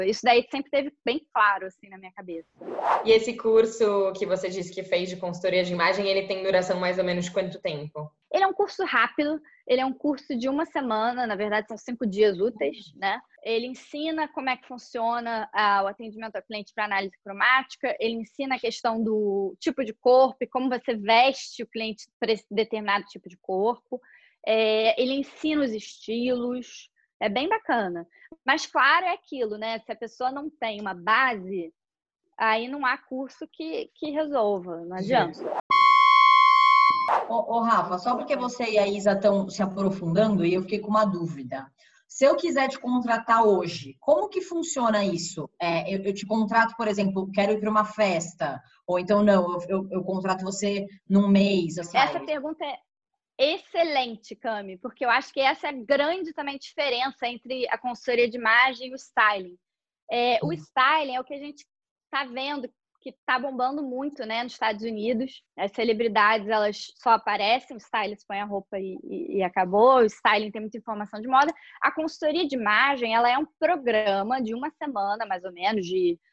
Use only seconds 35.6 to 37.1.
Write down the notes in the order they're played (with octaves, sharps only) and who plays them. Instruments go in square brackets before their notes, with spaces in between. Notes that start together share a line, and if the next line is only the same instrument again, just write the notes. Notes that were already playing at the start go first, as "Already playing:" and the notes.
[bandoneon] C6 C#6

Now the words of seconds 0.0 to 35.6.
Isso daí sempre teve bem claro assim na minha cabeça. E esse curso que você disse que fez de consultoria de imagem, ele tem duração mais ou menos de quanto tempo? Ele é um curso rápido, ele é um curso de uma semana, na verdade são cinco dias úteis, né? Ele ensina como é que funciona ah, o atendimento ao cliente para análise cromática, ele ensina a questão do tipo de corpo e como você veste o cliente para esse determinado tipo de corpo. É, ele ensina os estilos, é bem bacana. Mas, claro, é aquilo, né? Se a pessoa não tem uma base, aí não há curso que, que resolva, não adianta.